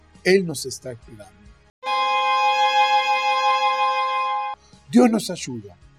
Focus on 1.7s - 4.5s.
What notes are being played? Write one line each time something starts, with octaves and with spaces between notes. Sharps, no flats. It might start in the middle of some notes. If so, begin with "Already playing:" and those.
C5 G#5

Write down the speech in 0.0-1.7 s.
Él nos está esperando.